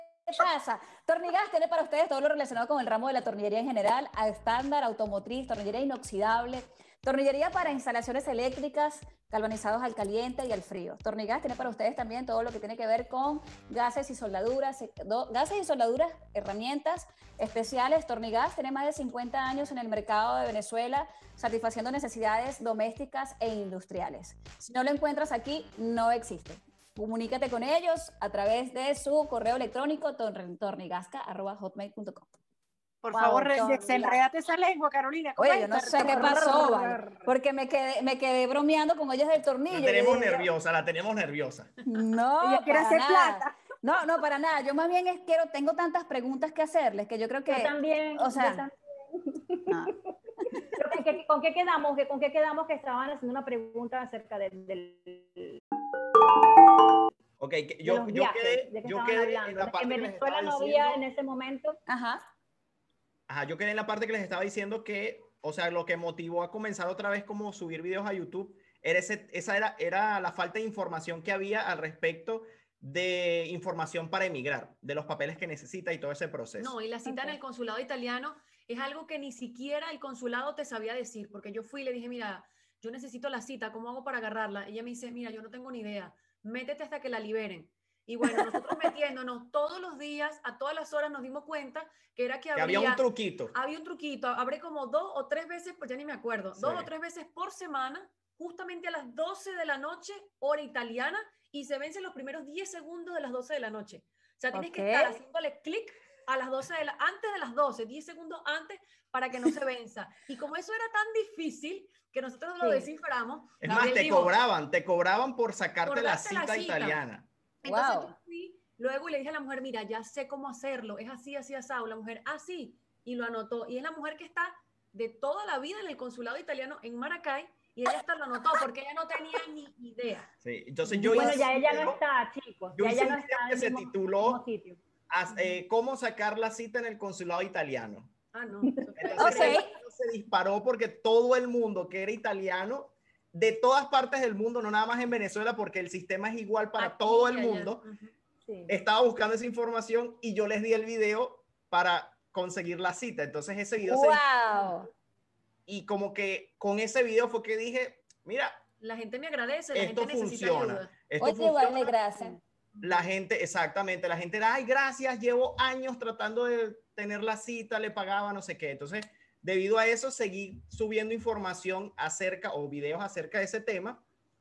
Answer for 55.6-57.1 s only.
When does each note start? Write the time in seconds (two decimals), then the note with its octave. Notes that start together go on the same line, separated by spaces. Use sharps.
55.72 D4
55.94 C5
56.15 A4 D6
56.22 A5
56.29 B5
56.36 D4
56.43 A5
56.57 E4 G5
56.67 D6
56.78 A4 C6
56.89 C6